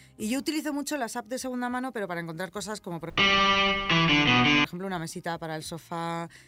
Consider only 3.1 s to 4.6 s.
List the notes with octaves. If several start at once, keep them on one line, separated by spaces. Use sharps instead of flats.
G3
E3
D3
B2
D3